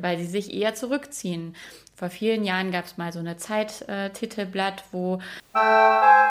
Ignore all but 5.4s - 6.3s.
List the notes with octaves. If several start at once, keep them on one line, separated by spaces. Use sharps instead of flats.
A3 G5 E6
C5 G#5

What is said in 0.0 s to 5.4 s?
weil sie sich eher zurückziehen. Vor vielen Jahren gab es mal so eine Zeittitelblatt, wo